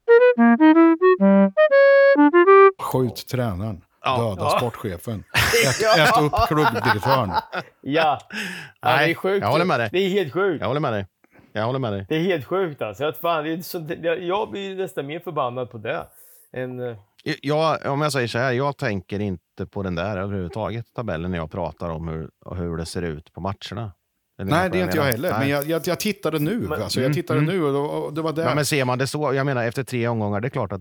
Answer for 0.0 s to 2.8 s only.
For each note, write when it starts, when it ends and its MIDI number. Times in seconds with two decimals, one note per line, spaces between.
0.08 0.18 70
0.20 0.30 71
0.37 0.54 58
0.59 0.71 63
0.75 0.93 64
1.01 1.13 66
1.20 1.44 55
1.57 1.65 75
1.71 2.15 73
2.17 2.27 62
2.33 2.44 65
2.46 2.67 67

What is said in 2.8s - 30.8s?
Skjut tränaren. Ja. Döda Ja. sportchefen. Ät, ät upp klubbdirektören. Ja. ja det Nej, är sjukt. jag håller med dig. Det är helt sjukt. Jag håller med dig. Jag håller med dig. Det är helt sjukt alltså. Att fan, det är så, jag, jag blir nästan mer förbannad på det. Än, eh, Jag, om jag säger så här, jag tänker inte på den där överhuvudtaget, tabellen, när jag pratar om hur, hur det ser ut på matcherna. Eller Nej, det är inte jag heller. Nej. Men jag, jag, jag tittade nu. Men- alltså, jag tittade nu och, då- och det var där. Ja, men ser man det så, jag menar efter tre omgångar, det är klart att